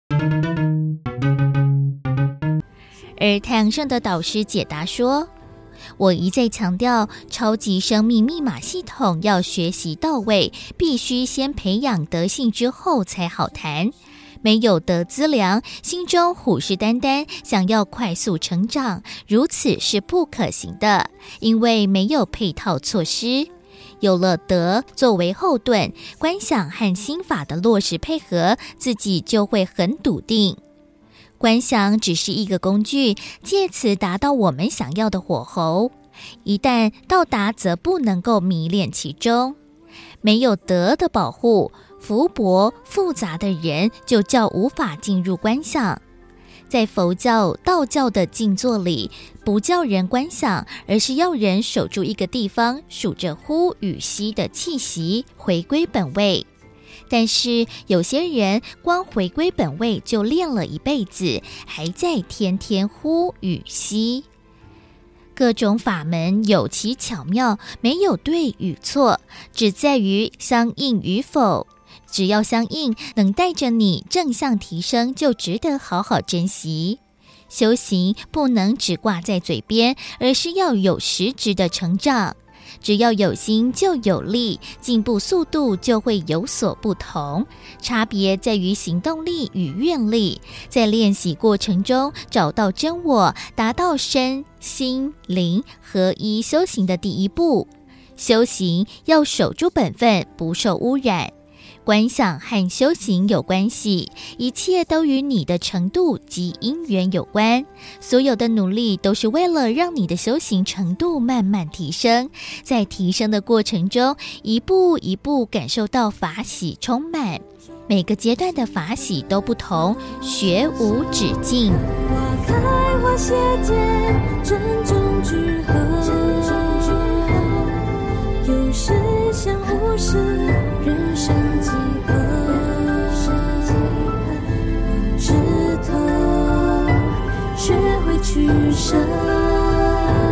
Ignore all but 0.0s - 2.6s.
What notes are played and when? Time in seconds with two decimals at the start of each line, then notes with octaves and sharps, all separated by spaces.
0.11 D3
0.19 D#3
0.31 D#3
0.43 E3
0.57 D#3
1.06 B2
1.22 C#3
1.39 C#3
1.55 C#3
2.05 C3
2.17 C#3
2.42 D#3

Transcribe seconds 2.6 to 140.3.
而太阳上的导师解答说：“我一再强调，超级生命密码系统要学习到位，必须先培养德性之后才好谈。没有德资粮，心中虎视眈眈，想要快速成长，如此是不可行的，因为没有配套措施。”有了德作为后盾，观想和心法的落实配合，自己就会很笃定。观想只是一个工具，借此达到我们想要的火候。一旦到达，则不能够迷恋其中。没有德的保护，福薄复杂的人就较无法进入观想。在佛教、道教的静坐里，不叫人观想，而是要人守住一个地方，数着呼与吸的气息，回归本位。但是有些人光回归本位就练了一辈子，还在天天呼与吸。各种法门有其巧妙，没有对与错，只在于相应与否。只要相应，能带着你正向提升，就值得好好珍惜。修行不能只挂在嘴边，而是要有实质的成长。只要有心就有力，进步速度就会有所不同。差别在于行动力与愿力。在练习过程中找到真我，达到身心灵合一修行的第一步。修行要守住本分，不受污染。观想和修行有关系，一切都与你的程度及因缘有关。所有的努力都是为了让你的修行程度慢慢提升，在提升的过程中，一步一步感受到法喜充满。每个阶段的法喜都不同，学无止境。花开花谢间，珍重聚合，有时相互是人生枝头学